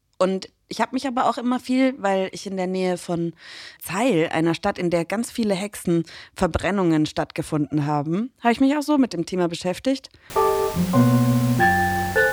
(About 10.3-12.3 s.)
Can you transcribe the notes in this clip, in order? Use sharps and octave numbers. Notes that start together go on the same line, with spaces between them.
G4 A4 D#5 A5 D6
F2 F3 F#3
B2 A#3 B3 C#5 F#5 C6
F#2 F#3 F4 G5 G#6 A6
A4 C5 G#5 F#6 A6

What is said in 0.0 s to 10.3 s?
Und ich habe mich aber auch immer viel, weil ich in der Nähe von Zeil, einer Stadt, in der ganz viele Hexenverbrennungen stattgefunden haben, habe ich mich auch so mit dem Thema beschäftigt